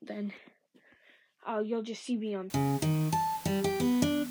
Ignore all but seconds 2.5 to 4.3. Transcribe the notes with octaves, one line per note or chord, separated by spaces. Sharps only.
C#3
D#3
A5
G3
G4
B3
D4